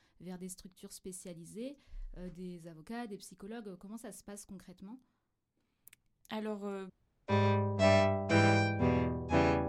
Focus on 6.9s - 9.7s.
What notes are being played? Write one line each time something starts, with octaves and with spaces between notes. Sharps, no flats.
G#2 G3
G2 G3 E5
G#2 E3 G3 G5
E2 B2 G3
E2 C#3 E3 G3 G#5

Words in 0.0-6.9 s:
vers des structures spécialisées, des avocats, des psychologues. Comment ça se passe concrètement? Alors,